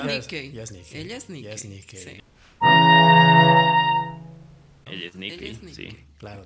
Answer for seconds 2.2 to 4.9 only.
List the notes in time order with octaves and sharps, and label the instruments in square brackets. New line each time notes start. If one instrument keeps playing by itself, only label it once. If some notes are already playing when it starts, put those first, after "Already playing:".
[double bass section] C#3 E3 [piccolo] A#5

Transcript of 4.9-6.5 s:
Ella es Nikkei, sí. Claro,